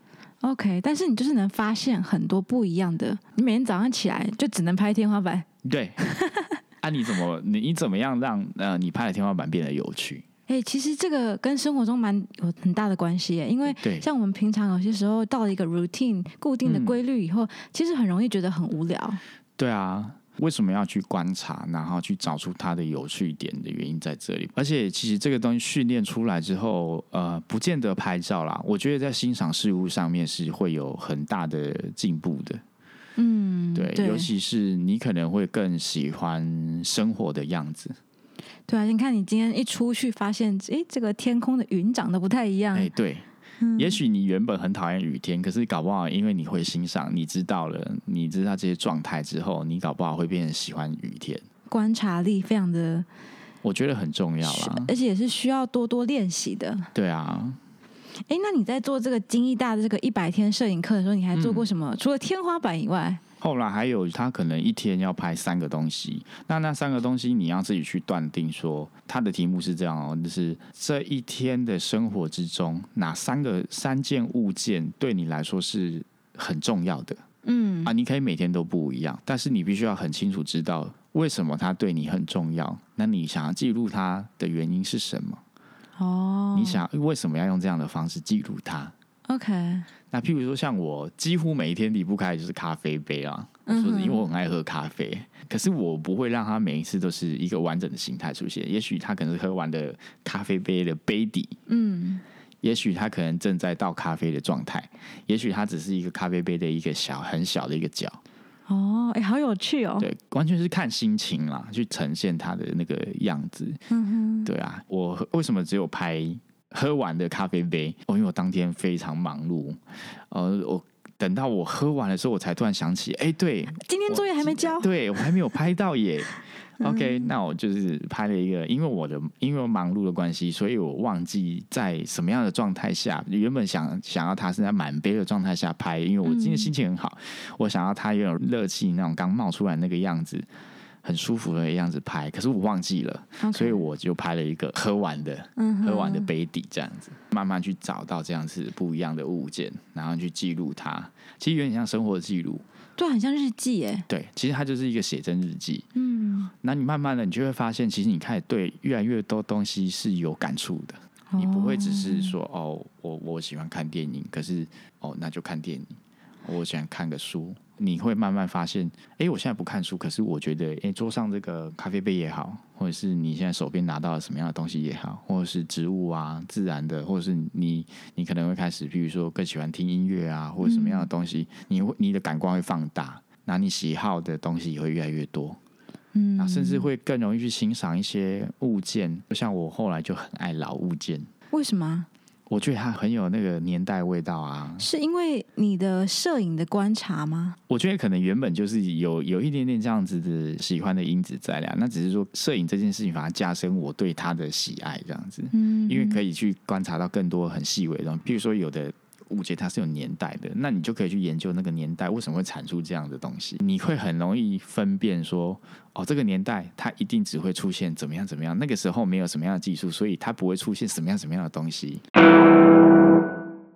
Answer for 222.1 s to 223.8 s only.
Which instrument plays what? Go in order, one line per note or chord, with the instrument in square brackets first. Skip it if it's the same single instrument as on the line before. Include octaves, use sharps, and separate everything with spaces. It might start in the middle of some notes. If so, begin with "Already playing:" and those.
[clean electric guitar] C2 F2 E3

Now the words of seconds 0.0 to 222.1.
OK，但是你就是能发现很多不一样的。你每天早上起来就只能拍天花板， 对，啊，你怎么你你怎么样让呃你拍的天花板变得有趣？哎、其实这个跟生活中蛮有很大的关系耶，因为像我们平常有些时候到了一个 routine 固定的嗯规律以后，其实很容易觉得很无聊。对啊，为什么要去观察，然后去找出它的有趣点的原因在这里？而且其实这个东西训练出来之后，呃，不见得拍照啦。我觉得在欣赏事物上面是会有很大的进步的。嗯，对，尤其是你可能会更喜欢生活的样子。对啊，你看你今天一出去，发现哎，这个天空的云长得不太一样。哎，对。嗯也许你原本很讨厌雨天，可是搞不好因为你会欣赏，你知道了，你知道这些状态之后，你搞不好会变成喜欢雨天。观察力非常的，我觉得很重要啦。而且也是需要多多练习的。对啊，哎，那你在做这个精益大的这个一百天摄影课的时候，你还做过什么？嗯除了天花板以外，后来还有他可能一天要拍三个东西，那那三个东西你要自己去断定说，他的题目是这样哦，就是这一天的生活之中，哪三个三件物件对你来说是很重要的嗯啊？你可以每天都不一样，但是你必须要很清楚知道为什么它对你很重要，那你想要记录它的原因是什么？哦，你想为什么要用这样的方式记录它？OK，那譬如说，像我几乎每一天离不开的就是咖啡杯啊。说是因为我很爱喝咖啡，可是我不会让它每一次都是一个完整的形态出现。也许它可能是喝完的咖啡杯的杯底，嗯也许它可能正在倒咖啡的状态，也许它只是一个咖啡杯的一个小很小的一个角。哦，哎，好有趣哦。对，完全是看心情啦，去呈现它的那个样子。嗯哼，对啊，我为什么只有拍喝完的咖啡杯？哦，因为我当天非常忙碌，呃，我等到我喝完的时候，我才突然想起，哎，对，今天作业还没交，对我还没有拍到耶。OK，那我就是拍了一个，因为我的因为我忙碌的关系，所以我忘记在什么样的状态下，原本想想要他是在满杯的状态下拍，因为我今天心情很好，我想要他有点热气那种刚冒出来那个样子，很舒服的样子拍，可是我忘记了，所以我就拍了一个喝完的，喝完的杯底这样子，慢慢去找到这样子不一样的物件，然后去记录它，其实有点像生活记录。对，很像日记耶。对，其实它就是一个写真日记。嗯，那你慢慢的，你就会发现，其实你开始对越来越多东西是有感触的。你不会只是说，哦，我我喜欢看电影，可是哦，那就看电影。我喜欢看个书。你会慢慢发现，哎，我现在不看书，可是我觉得，哎，桌上这个咖啡杯也好，或者是你现在手边拿到了什么样的东西也好，或者是植物啊、自然的，或者是你，你可能会开始，比如说更喜欢听音乐啊，或者什么样的东西，你会你的感官会放大，那你喜好的东西也会越来越多，嗯，那甚至会更容易去欣赏一些物件，就像我后来就很爱老物件，为什么？我觉得它很有那个年代味道啊，是因为你的摄影的观察吗？我觉得可能原本就是有有一点点这样子的喜欢的因子在了，那只是说摄影这件事情反而加深我对它的喜爱这样子，嗯，因为可以去观察到更多很细微的，比如说有的。误解它是有年代的，那你就可以去研究那个年代为什么会产出这样的东西。你会很容易分辨说，哦，这个年代它一定只会出现怎么样怎么样，那个时候没有什么样的技术，所以它不会出现什么样什么样的东西。